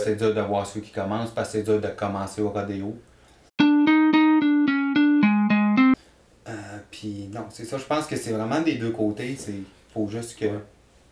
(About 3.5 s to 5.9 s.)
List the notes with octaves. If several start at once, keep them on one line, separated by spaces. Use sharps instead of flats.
D4
D#4
D#4
D4
C#4
D4
G#3
G#3
C4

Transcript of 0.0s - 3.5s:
c'est dur de voir ceux qui commencent parce que c'est dur de commencer au rodéo.